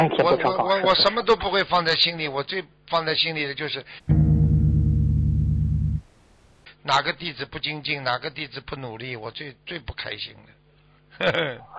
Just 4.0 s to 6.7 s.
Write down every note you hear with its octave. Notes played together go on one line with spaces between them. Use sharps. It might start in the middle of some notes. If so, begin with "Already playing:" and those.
G#1 D2 D#3 A#3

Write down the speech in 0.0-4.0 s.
我我我我什么都不会放在心里，我最放在心里的就是